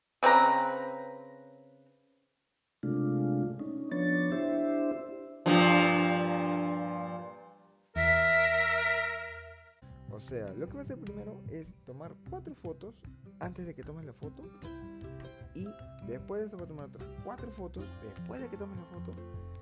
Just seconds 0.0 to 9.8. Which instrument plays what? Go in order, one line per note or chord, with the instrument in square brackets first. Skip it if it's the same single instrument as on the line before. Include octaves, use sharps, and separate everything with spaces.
[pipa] C#3 C4 B4 A#5
[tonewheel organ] C3 G#3 A3 D4 F4
C#4 D#4
F3 B3 D4 C#5 A6
D4 E4 G4 C5 E5
[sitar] G2 A#2 F3
[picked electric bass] E2 [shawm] A#4 [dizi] E5